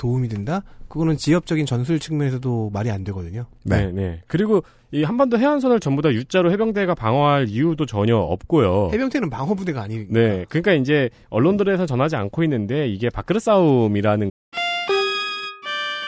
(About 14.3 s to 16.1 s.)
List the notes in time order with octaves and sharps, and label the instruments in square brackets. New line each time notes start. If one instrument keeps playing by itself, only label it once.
[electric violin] F5
[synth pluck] G4 [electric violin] D#6 G#6
[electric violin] D5 G6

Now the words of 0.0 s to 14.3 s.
도움이 된다? 그거는 지역적인 전술 측면에서도 말이 안 되거든요. 네. 네, 그리고 이 한반도 해안선을 전부 다 U자로 해병대가 방어할 이유도 전혀 없고요. 해병대는 방어부대가 아니니까. 네, 그러니까 이제 언론들에서 전하지 않고 있는데 이게 밥그릇 싸움이라는